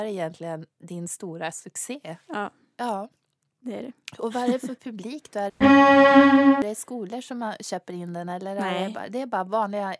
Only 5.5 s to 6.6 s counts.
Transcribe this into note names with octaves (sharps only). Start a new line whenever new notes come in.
C#4